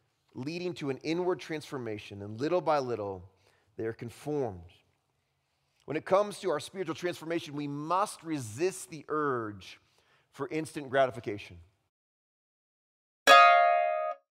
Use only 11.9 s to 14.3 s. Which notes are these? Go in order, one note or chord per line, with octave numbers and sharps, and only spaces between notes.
C#5 D#5 F5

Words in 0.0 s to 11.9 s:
leading to an inward transformation. And little by little, they are conformed. When it comes to our spiritual transformation, we must resist the urge for instant gratification.